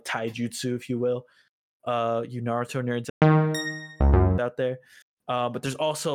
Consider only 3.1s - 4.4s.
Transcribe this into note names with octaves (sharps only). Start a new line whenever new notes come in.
D#3
A#6
C#2
F#2